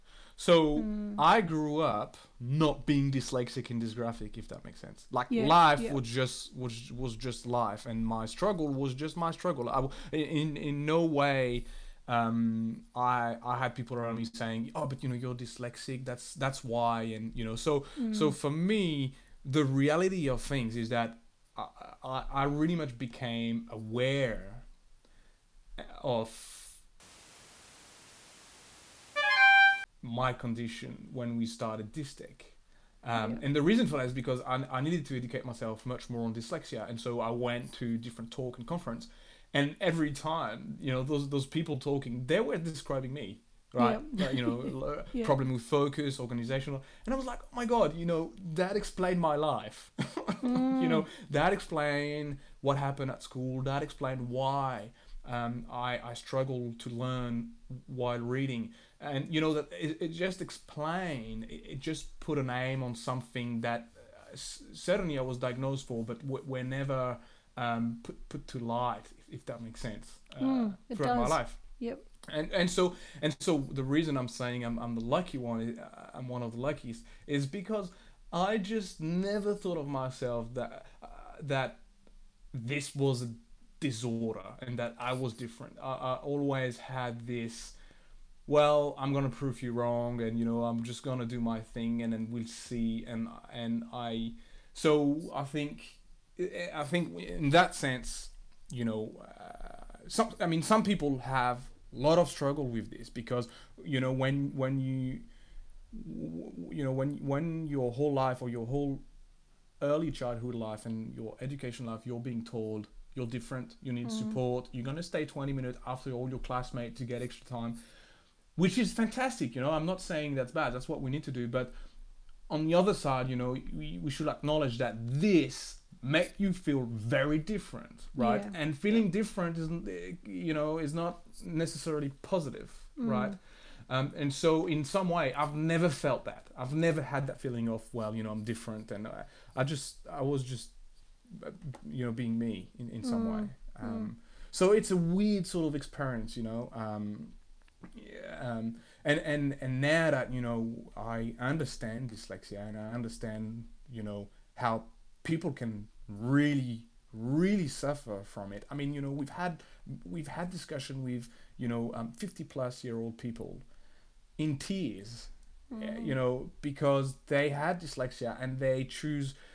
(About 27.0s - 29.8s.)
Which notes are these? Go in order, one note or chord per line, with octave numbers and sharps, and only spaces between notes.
D5
G#5
C6
G5